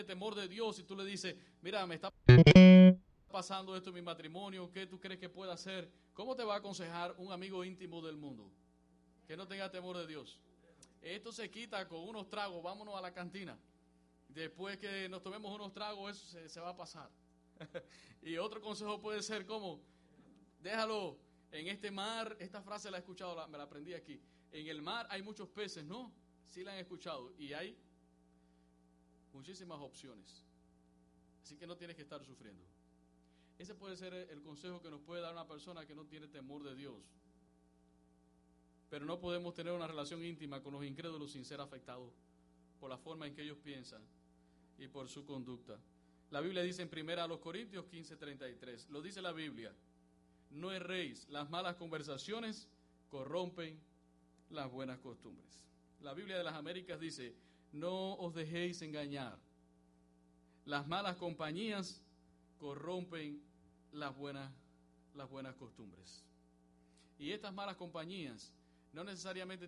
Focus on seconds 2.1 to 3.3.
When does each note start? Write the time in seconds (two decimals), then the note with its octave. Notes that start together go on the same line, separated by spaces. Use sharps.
2.29 B2
2.38 E3
2.47 D3
2.55 F#3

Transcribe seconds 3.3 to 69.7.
pasando esto en mi matrimonio, ¿qué tú crees que pueda hacer? ¿Cómo te va a aconsejar un amigo íntimo del mundo? Que no tenga temor de Dios. Esto se quita con unos tragos, vámonos a la cantina. Después que nos tomemos unos tragos, eso se, va a pasar. y otro consejo puede ser como, déjalo en este mar, esta frase la he escuchado, me la aprendí aquí. En el mar hay muchos peces, ¿no? Sí la han escuchado. Y hay muchísimas opciones. Así que no tienes que estar sufriendo. Ese puede ser el consejo que nos puede dar una persona que no tiene temor de Dios pero no podemos tener una relación íntima con los incrédulos sin ser afectados por la forma en que ellos piensan y por su conducta. La Biblia dice en primera a los Corintios 15:33, lo dice la Biblia, no erréis. Las malas conversaciones corrompen las buenas costumbres. La Biblia de las Américas dice, no os dejéis engañar. Las malas compañías corrompen las buenas, las buenas costumbres. Y estas malas compañías no necesariamente